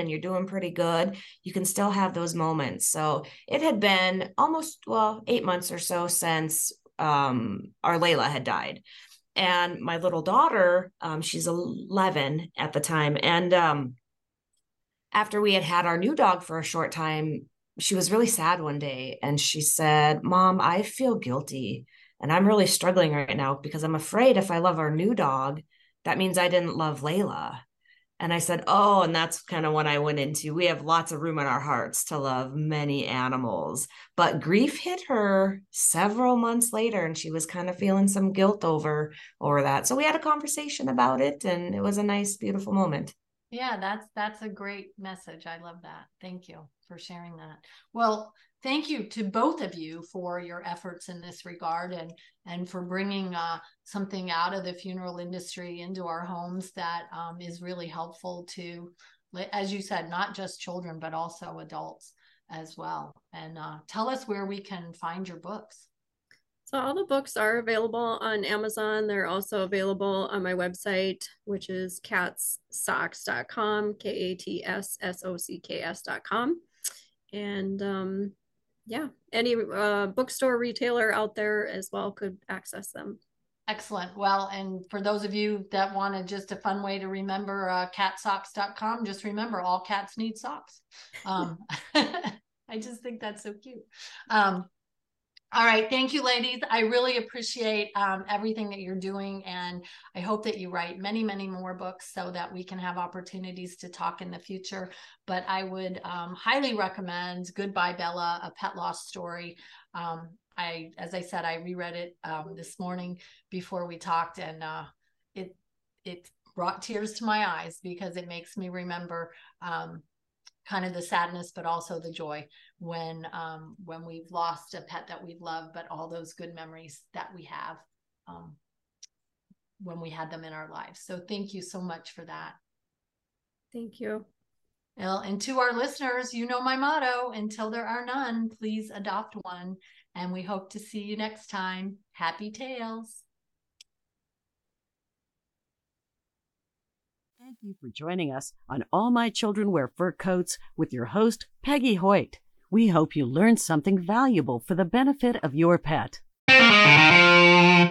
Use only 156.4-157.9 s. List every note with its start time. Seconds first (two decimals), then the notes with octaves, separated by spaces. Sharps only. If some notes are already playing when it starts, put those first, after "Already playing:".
156.49 C4
156.59 A#3
156.70 G#3
156.85 D3
156.97 D#3
157.11 F3